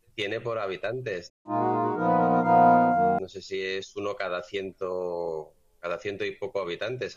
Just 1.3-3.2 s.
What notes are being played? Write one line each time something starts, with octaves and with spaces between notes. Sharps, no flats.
A#2 G#3 D#4 F4
F#4
F4
F#4
A#2 F3 B3 D#4 A#4
B4
A#4
A#4
A#2 F3 B3 D#4 F5
F#2 D#3 A#3